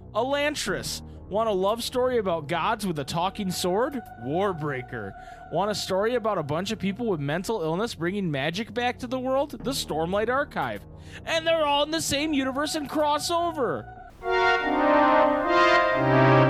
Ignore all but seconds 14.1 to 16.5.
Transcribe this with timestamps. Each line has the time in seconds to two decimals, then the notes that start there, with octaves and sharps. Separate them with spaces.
14.23 F#4 A#4 F5
14.62 C4 D4 D#4
15.43 E4 F4 C5 D#5 F5
15.94 C3 C#4 D#4 E4 G4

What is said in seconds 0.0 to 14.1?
Elantris. Want a love story about gods with a talking sword? Warbreaker. Want a story about a bunch of people with mental illness bringing magic back to the world? The Stormlight Archive. And they're all in the same universe and crossover.